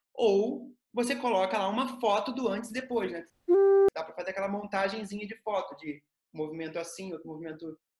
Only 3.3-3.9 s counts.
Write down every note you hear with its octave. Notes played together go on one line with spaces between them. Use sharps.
F4
G4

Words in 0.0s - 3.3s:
Ou você coloca lá uma foto do antes e depois, né?